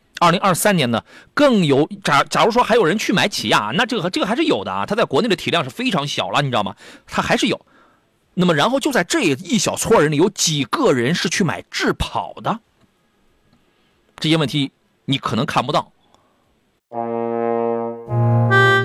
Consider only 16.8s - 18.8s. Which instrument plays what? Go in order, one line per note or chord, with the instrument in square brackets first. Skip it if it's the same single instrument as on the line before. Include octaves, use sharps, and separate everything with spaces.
[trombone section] A#2
[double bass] A#2 [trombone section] F3 G#3
[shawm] G4